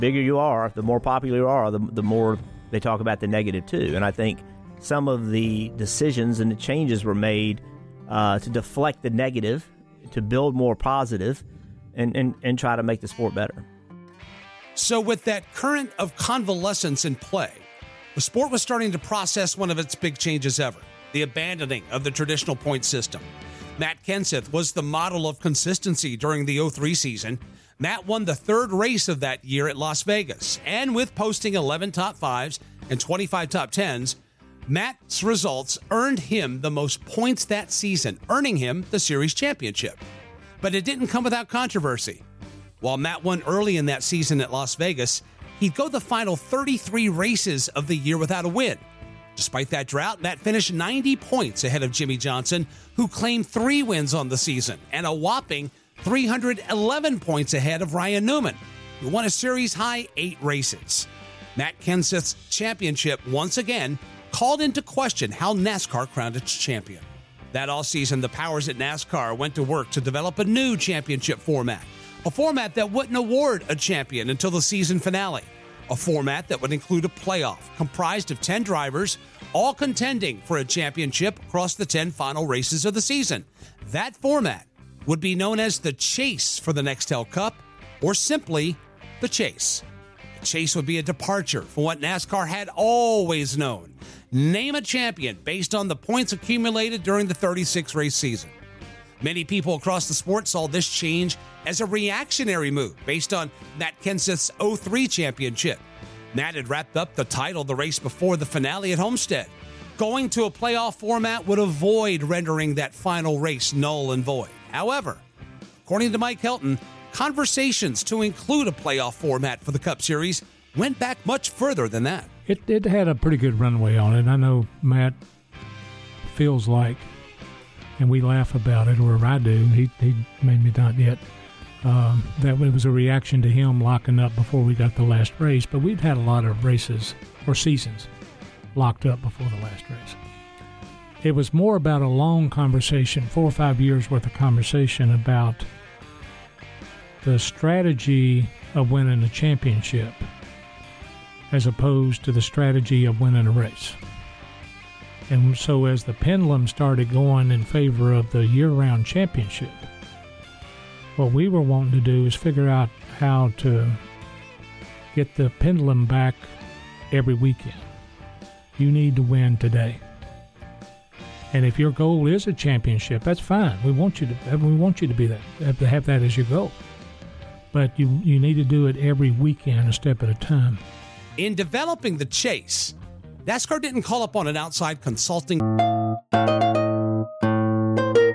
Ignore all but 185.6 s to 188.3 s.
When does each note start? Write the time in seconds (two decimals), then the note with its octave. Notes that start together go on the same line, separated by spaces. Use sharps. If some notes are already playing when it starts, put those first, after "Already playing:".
Already playing: A2
185.79 F5
186.33 A2 F5
186.48 D#5
186.61 F5
186.75 D#5
187.43 A2
187.98 C5
188.15 A#4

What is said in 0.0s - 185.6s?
bigger you are, the more popular you are, the, the more they talk about the negative too. And I think some of the decisions and the changes were made uh, to deflect the negative, to build more positive, and, and and try to make the sport better. So with that current of convalescence in play the sport was starting to process one of its big changes ever the abandoning of the traditional point system. Matt Kenseth was the model of consistency during the 03 season. Matt won the third race of that year at Las Vegas, and with posting 11 top fives and 25 top tens, Matt's results earned him the most points that season, earning him the series championship. But it didn't come without controversy. While Matt won early in that season at Las Vegas, he'd go the final 33 races of the year without a win. Despite that drought, Matt finished 90 points ahead of Jimmie Johnson, who claimed three wins on the season, and a whopping 311 points ahead of Ryan Newman, who won a series high eight races. Matt Kenseth's championship once again called into question how NASCAR crowned its champion. That all season, the powers at NASCAR went to work to develop a new championship format a format that wouldn't award a champion until the season finale. A format that would include a playoff comprised of 10 drivers, all contending for a championship across the 10 final races of the season. That format would be known as the Chase for the Nextel Cup, or simply the Chase. The Chase would be a departure from what NASCAR had always known name a champion based on the points accumulated during the 36 race season. Many people across the sport saw this change as a reactionary move based on Matt Kenseth's 03 championship. Matt had wrapped up the title the race before the finale at Homestead. Going to a playoff format would avoid rendering that final race null and void. However, according to Mike Helton, conversations to include a playoff format for the Cup Series went back much further than that. It, it had a pretty good runway on it. I know Matt feels like and we laugh about it, or I do. He, he made me not yet. Um, that it was a reaction to him locking up before we got the last race, but we'd had a lot of races or seasons locked up before the last race. It was more about a long conversation, four or five years worth of conversation about the strategy of winning a championship as opposed to the strategy of winning a race. And so, as the pendulum started going in favor of the year round championship, what we were wanting to do is figure out how to get the pendulum back every weekend. You need to win today. And if your goal is a championship, that's fine. We want you to we want you to be that to have that as your goal. But you you need to do it every weekend, a step at a time. In developing the chase, NASCAR didn't call upon an outside consulting